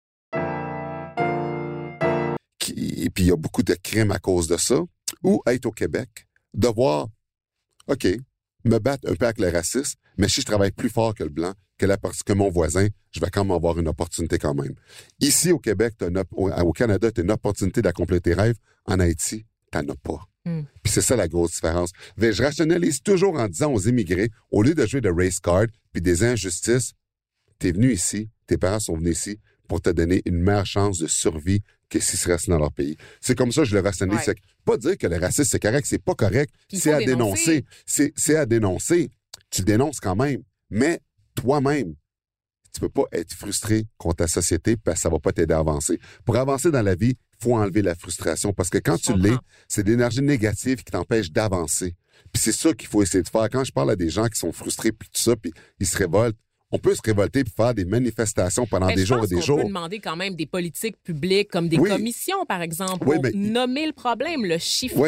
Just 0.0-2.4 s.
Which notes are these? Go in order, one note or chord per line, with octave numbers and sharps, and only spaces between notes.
F2 D3 F3 A#3 E5
F2 D3 F3 A#3 F5
F2 D3 F3 A#3 E5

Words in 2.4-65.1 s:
qui, et puis il y a beaucoup de crimes à cause de ça, ou être au Québec, devoir, OK, me battre un peu avec le racisme, mais si je travaille plus fort que le blanc, que, la, que mon voisin, je vais quand même avoir une opportunité quand même. Ici, au Québec, une au Canada, tu as une opportunité d'accomplir tes rêves. En Haïti, t'en as pas. Hmm. Puis c'est ça la grosse différence. Mais je rationalise toujours en disant aux immigrés, au lieu de jouer de race card puis des injustices, t'es venu ici, tes parents sont venus ici pour te donner une meilleure chance de survie que s'ils se restent dans leur pays. C'est comme ça que je le rationalise. Ouais. C'est pas dire que le racisme c'est correct, c'est pas correct, c'est à dénoncer. dénoncer. C'est à dénoncer. Tu dénonces quand même, mais toi-même, tu peux pas être frustré contre ta société parce que ça va pas t'aider à avancer. Pour avancer dans la vie, faut enlever la frustration parce que quand Je tu l'es, c'est de l'énergie négative qui t'empêche d'avancer. Puis c'est ça qu'il faut essayer de faire. Quand je parle à des gens qui sont frustrés puis tout ça, puis ils se révoltent, on peut se révolter puis faire des manifestations pendant des jours et des jours. peut demander quand même des politiques publiques comme des Oui. commissions, par exemple, Oui, pour mais- nommer le problème, le chiffrer.